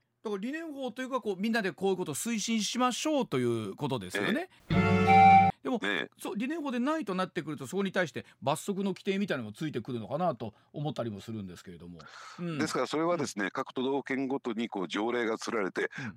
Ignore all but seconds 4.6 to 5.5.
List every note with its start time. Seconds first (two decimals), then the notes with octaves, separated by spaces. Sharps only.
4.70 G2 D#3 E3 F#3 A4 F5
5.06 G5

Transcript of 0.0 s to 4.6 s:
だから理念法というかこうみんなでこういうことを推進しましょうということですよね。